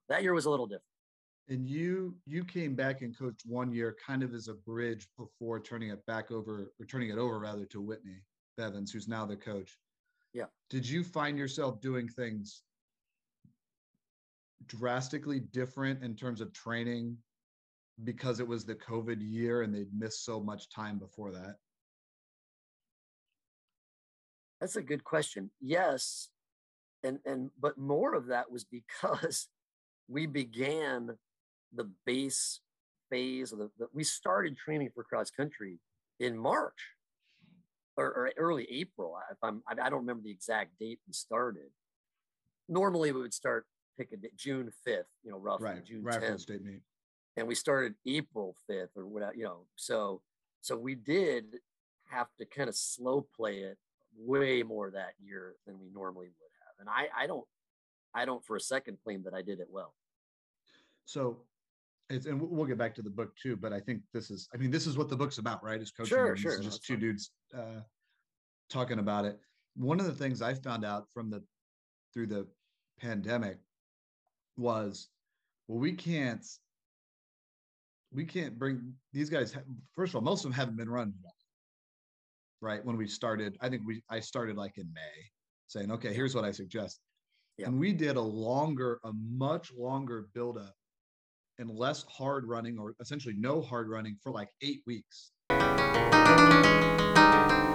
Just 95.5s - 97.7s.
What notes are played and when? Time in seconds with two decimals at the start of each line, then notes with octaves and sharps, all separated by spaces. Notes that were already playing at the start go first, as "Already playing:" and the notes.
Already playing: C#3 B3 E4
95.60 G3
95.78 C#4
95.94 A#2
96.12 G3 D#4
96.25 E3 D4
96.38 D4
96.46 E3 C#4
96.63 G#3 C#4
96.81 G#3
96.98 G#3
97.15 G3 D#4
97.32 D3
97.49 C4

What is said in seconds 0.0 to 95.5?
that year was a little different. And you, you came back and coached one year kind of as a bridge before turning it back over or turning it over rather to Whitney Bevins, who's now the coach. Yeah. Did you find yourself doing things drastically different in terms of training because it was the COVID year and they'd missed so much time before that? That's a good question. Yes. And and but more of that was because we began the base phase of the, the we started training for cross country in March or, or early April. If I'm I don't remember the exact date we started. Normally we would start pick a day, June 5th, you know, roughly right. June right 10th. State meet. and we started April 5th or whatever, you know. So so we did have to kind of slow play it way more that year than we normally would have. And I I don't I don't for a second claim that I did it well. So it's and we'll get back to the book too, but I think this is I mean this is what the book's about, right? Is coaching. Sure, sure. just two dudes uh, talking about it. One of the things I found out from the through the pandemic was well we can't we can't bring these guys first of all most of them haven't been run right when we started i think we i started like in may saying okay here's what i suggest yeah. and we did a longer a much longer build up and less hard running or essentially no hard running for like eight weeks